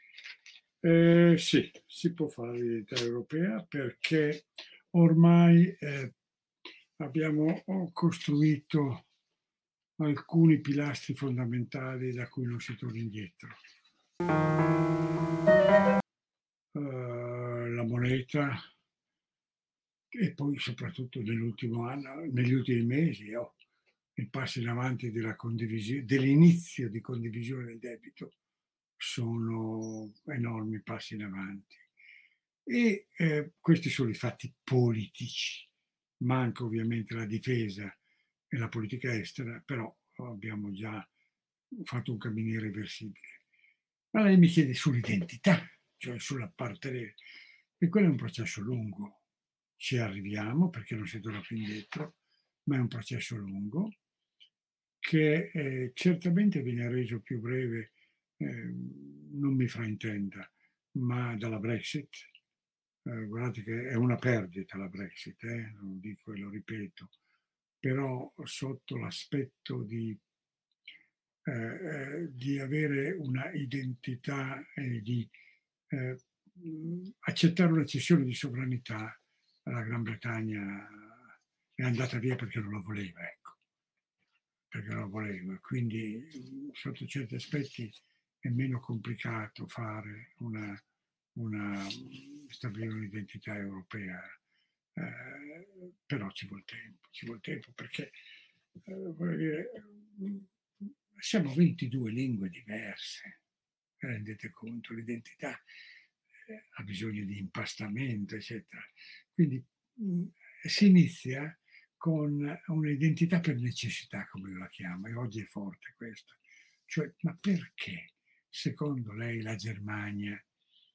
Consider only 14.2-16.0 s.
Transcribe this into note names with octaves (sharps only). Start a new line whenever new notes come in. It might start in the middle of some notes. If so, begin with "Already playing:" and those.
Already playing: F3
D#3
E3
E3
F#3 D#5
D5
G3 D#5
C5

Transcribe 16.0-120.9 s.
Uh, la moneta, e poi soprattutto nell'ultimo anno, negli ultimi mesi, oh, i passi in avanti dell'inizio di condivisione del debito sono enormi passi in avanti. E eh, questi sono i fatti politici. Manca ovviamente la difesa e la politica estera, però abbiamo già fatto un cammino irreversibile. Ma lei mi chiede sull'identità, cioè sull'appartenere, e quello è un processo lungo ci arriviamo perché non si torna più indietro, ma è un processo lungo che eh, certamente viene reso più breve, eh, non mi fraintenda, ma dalla Brexit. Eh, guardate che è una perdita la Brexit, eh, lo dico e lo ripeto, però sotto l'aspetto di, eh, eh, di avere una identità e di accettare una cessione di sovranità, la Gran Bretagna è andata via perché non la voleva, ecco, perché non la voleva. Quindi sotto certi aspetti è meno complicato fare una, una stabilire un'identità europea, eh, però ci vuole tempo, ci vuole tempo perché eh, dire, siamo 22 lingue diverse, rendete conto, l'identità ha bisogno di impastamento, eccetera. Quindi mh, si inizia con un'identità per necessità, come la chiamo, e oggi è forte questo. Cioè, ma perché, secondo lei, la Germania,